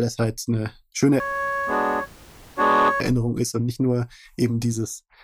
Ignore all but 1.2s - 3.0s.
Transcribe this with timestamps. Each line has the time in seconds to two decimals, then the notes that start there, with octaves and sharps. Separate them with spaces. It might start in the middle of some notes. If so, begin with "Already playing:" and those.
Already playing: C#5
1.68 G#3 B3 D4 F#4
2.57 G#3 B3 D4 F#4 C#5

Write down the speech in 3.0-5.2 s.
Erinnerung ist und nicht nur eben dieses,